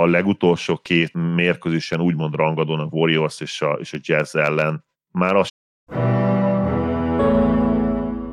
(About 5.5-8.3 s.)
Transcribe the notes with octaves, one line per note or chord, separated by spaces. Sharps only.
B2 E3 G3
E2 E3
G#1 A3 C#5